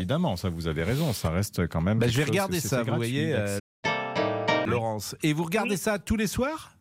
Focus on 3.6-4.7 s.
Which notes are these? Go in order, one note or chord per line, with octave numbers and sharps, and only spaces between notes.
C3 G3 A#3 A4
A2 G3 A#3 D#4
C3 G3 A#3 D#4 A#4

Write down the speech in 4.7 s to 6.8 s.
Laurence. Et vous regardez ça tous les soirs?